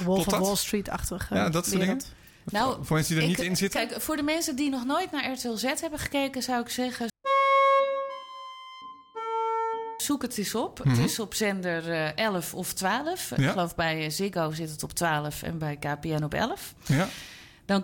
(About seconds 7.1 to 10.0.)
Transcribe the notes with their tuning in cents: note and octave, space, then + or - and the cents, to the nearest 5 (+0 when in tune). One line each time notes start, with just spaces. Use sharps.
C#5 -25
C6 -15
A4 +40